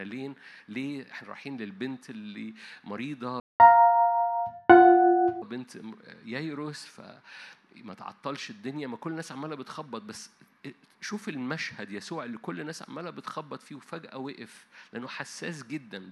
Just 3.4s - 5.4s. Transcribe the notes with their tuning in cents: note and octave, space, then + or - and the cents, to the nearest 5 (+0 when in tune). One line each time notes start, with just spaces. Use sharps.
F5 +0 A#5 +0
F4 +0 F#5 +0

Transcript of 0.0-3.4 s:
لين ليه إحنا رايحين للبنت اللي مريضة